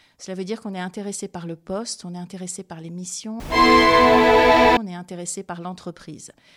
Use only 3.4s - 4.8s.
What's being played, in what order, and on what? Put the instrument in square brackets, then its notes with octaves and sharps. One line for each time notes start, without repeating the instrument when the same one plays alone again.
[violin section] B3 E4 A4 C6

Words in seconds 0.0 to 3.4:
Cela veut dire qu'on est intéressé par le poste, on est intéressé par les missions,